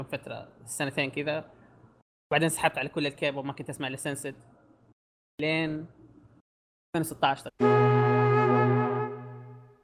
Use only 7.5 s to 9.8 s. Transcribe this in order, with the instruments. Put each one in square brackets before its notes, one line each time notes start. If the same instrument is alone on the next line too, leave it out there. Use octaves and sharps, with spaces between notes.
[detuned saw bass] B2 [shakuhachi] G#4